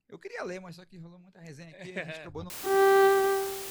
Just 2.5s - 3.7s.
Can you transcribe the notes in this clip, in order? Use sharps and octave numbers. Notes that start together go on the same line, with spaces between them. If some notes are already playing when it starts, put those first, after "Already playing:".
G4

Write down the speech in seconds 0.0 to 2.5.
Eu queria ler, mas só que rolou muita resenha aqui. A gente acabou não.